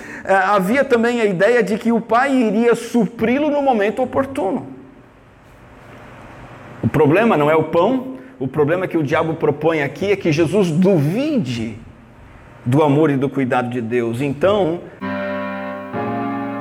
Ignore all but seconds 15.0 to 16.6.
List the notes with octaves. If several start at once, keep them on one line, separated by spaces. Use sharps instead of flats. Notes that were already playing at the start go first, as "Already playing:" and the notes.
Already playing: G2 G3 C4
A#2 G#3 C#4 F4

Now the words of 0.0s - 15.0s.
eh, havia também a ideia de que o Pai iria supri-lo no momento oportuno. O problema não é o pão, o problema que o diabo propõe aqui é que Jesus duvide do amor e do cuidado de Deus. Então,